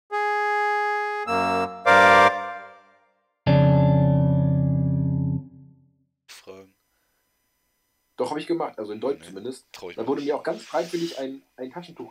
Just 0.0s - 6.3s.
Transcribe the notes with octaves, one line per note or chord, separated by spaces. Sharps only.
G#4
F#2 A#3 E6
G2 A#4 C5 D5 F5 D6
F2 C#3 C#4 D4